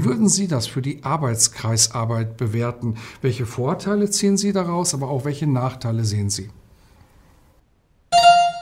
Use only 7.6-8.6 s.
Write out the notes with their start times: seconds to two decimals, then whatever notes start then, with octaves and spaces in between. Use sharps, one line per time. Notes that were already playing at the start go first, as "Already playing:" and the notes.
8.13 F5
8.18 A#5
8.23 F5